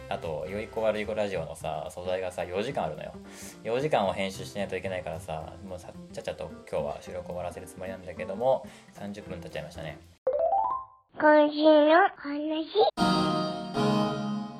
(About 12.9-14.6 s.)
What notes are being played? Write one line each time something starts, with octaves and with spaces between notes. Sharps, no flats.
F2 D#3 F#3 A#3 D#4
D#2 C#3 G#3